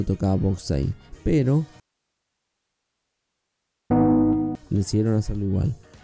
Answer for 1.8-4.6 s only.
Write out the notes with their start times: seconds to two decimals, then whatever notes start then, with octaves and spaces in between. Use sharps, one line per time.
3.90 G#1 B3 D#4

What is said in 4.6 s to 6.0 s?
decidieron hacerlo igual.